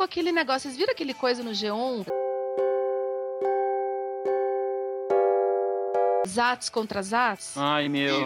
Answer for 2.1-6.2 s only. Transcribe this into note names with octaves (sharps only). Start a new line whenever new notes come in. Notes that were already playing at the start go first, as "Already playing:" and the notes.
Already playing: G4 C5 G5
G4 C5 G5
G4 C5 G5
G4 C5 G5
G4 B4 D5 F5 G#5
G4 B4 D5 F5 G#5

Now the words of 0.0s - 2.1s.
aquele negócio. Vocês viram aquele coisa no G1?